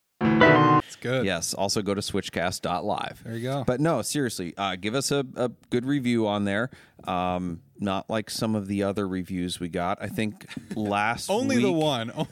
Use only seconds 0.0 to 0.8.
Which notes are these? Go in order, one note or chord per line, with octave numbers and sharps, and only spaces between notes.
D2 A2 E3
B2 D3 D#3 B4 E5
C6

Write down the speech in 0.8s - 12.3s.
It's good. Yes. Also go to switchcast.live. There you go. But no, seriously, uh, give us a, a good review on there. Um, not like some of the other reviews we got. I think last Only the one.